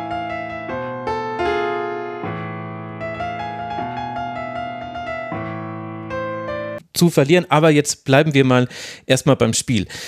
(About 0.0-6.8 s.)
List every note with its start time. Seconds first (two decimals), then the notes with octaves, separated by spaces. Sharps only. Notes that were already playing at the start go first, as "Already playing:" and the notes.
Already playing: A2 E3 E4 E5 F5 G#5
0.11 F5
0.30 E5
0.50 E5
0.68 B2 C5
1.07 A4
1.39 F4
1.45 G#4
2.23 A2 E3
3.01 E5
3.14 E5
3.20 F5
3.39 G#5
3.59 F5
3.70 G#5
3.78 B2 F5
3.97 G#5
4.16 F5
4.36 E5
4.55 F5
4.81 F5
4.95 F5
5.06 E5
5.32 A2 E3
6.10 C5
6.48 D5